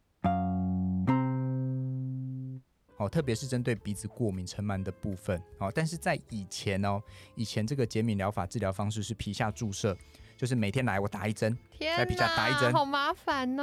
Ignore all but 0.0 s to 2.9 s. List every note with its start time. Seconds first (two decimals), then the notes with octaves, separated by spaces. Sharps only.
0.24 F#2 F5
1.07 C3 C4 A#5